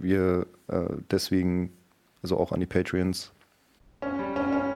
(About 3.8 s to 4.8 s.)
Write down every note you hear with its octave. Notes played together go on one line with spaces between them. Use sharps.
C#4
G3
C#4
C#4